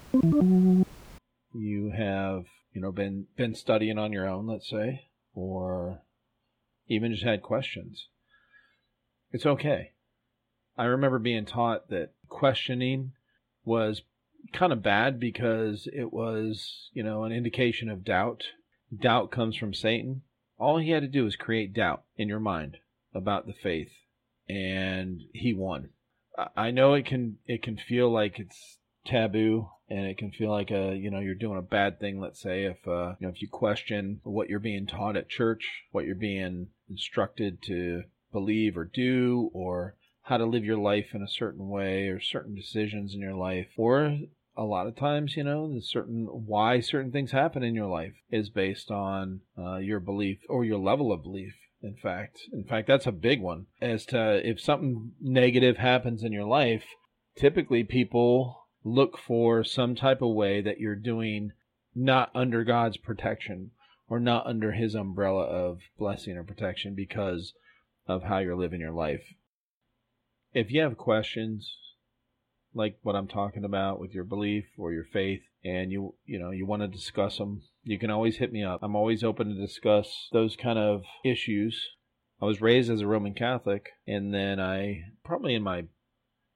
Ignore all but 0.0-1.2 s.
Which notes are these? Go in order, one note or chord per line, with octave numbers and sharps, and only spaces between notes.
C4
E3
D4
F#3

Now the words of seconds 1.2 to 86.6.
you have you know been been studying on your own let's say or even just had questions. It's okay. I remember being taught that questioning was kind of bad because it was, you know, an indication of doubt. Doubt comes from Satan. All he had to do was create doubt in your mind about the faith and he won. I know it can, it can feel like it's taboo and it can feel like a you know you're doing a bad thing let's say if uh, you know if you question what you're being taught at church what you're being instructed to believe or do or how to live your life in a certain way or certain decisions in your life or a lot of times you know the certain why certain things happen in your life is based on uh, your belief or your level of belief in fact in fact that's a big one as to if something negative happens in your life typically people look for some type of way that you're doing not under God's protection or not under his umbrella of blessing or protection because of how you're living your life. If you have questions like what I'm talking about with your belief or your faith and you you know you want to discuss them, you can always hit me up. I'm always open to discuss those kind of issues. I was raised as a Roman Catholic and then I probably in my